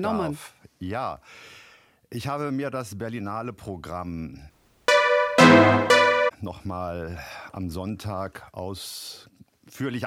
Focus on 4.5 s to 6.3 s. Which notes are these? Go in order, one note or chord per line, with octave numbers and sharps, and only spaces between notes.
B4 D5
G#2 E3 B3 C5 E5
B4 D5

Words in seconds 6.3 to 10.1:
nochmal am Sonntag ausführlich